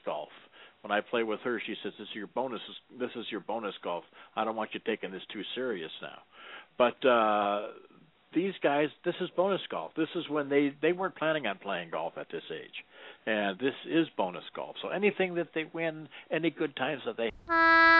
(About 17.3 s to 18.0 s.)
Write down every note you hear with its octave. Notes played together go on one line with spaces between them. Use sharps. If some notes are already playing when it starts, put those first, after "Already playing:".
E4